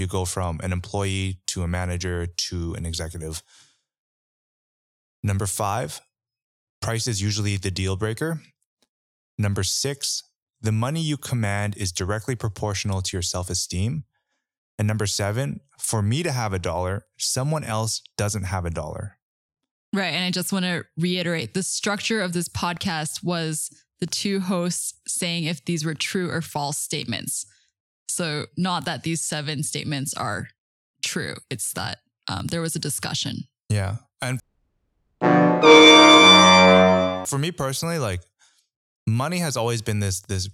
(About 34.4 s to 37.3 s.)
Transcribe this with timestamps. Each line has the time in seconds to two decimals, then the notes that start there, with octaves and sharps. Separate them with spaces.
35.22 B2 D3 F3
35.63 C#2 D#4 A#4 C6 D6
36.20 F#2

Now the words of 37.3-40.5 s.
for me personally, like money has always been this, this